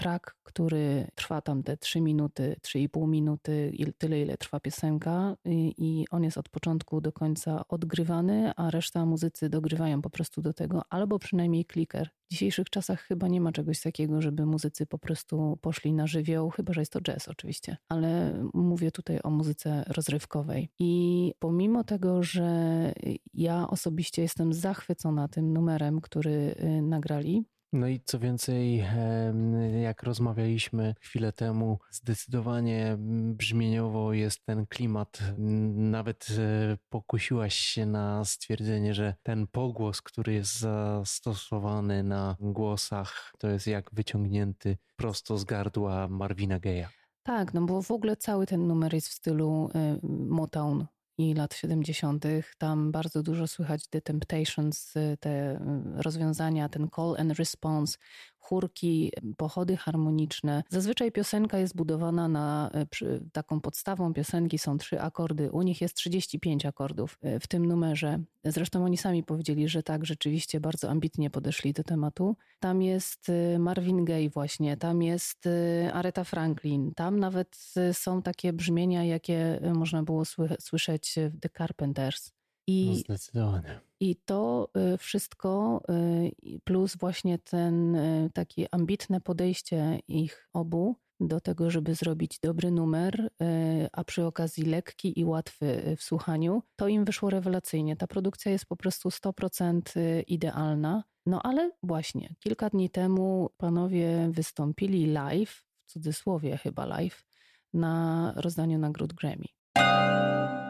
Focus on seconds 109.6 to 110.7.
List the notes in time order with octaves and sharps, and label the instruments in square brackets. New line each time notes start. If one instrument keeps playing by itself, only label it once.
[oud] D2 G3 C#4 [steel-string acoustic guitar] C3 [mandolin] F5 D#6 [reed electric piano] G5 F#6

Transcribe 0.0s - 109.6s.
track, który trwa tam te 3 minuty, 3,5 minuty, tyle ile trwa piosenka i, i on jest od początku do końca odgrywany, a reszta muzycy dogrywają po prostu do tego, albo przynajmniej kliker w dzisiejszych czasach chyba nie ma czegoś takiego, żeby muzycy po prostu poszli na żywioł, chyba że jest to jazz oczywiście, ale mówię tutaj o muzyce rozrywkowej. I pomimo tego, że ja osobiście jestem zachwycona tym numerem, który y, nagrali, no i co więcej, jak rozmawialiśmy chwilę temu, zdecydowanie brzmieniowo jest ten klimat. Nawet e, pokusiłaś się na stwierdzenie, że ten pogłos, który jest zastosowany na głosach, to jest jak wyciągnięty prosto z gardła Marvina Gaye'a. Tak, no bo w ogóle cały ten numer jest w stylu e, Motown i lat 70. Tam bardzo dużo słychać The Temptations, te rozwiązania, ten call and response, chórki, pochody harmoniczne. Zazwyczaj piosenka jest budowana na taką podstawą piosenki są trzy akordy. U nich jest 35 akordów e, w tym numerze. Zresztą oni sami powiedzieli, że tak, rzeczywiście bardzo ambitnie podeszli do tematu. Tam jest Marvin Gaye właśnie, tam jest Aretha Franklin, tam nawet są takie brzmienia, jakie można było słyszeć w The Carpenters. I, no zdecydowanie. I to y, wszystko, y, plus właśnie ten y, takie ambitne podejście ich obu do tego, żeby zrobić dobry numer, a przy okazji lekki i łatwy w słuchaniu, to im wyszło rewelacyjnie. Ta produkcja jest po prostu 100% idealna. No ale właśnie, kilka dni temu panowie wystąpili live, w cudzysłowie chyba live, na rozdaniu nagród Grammy.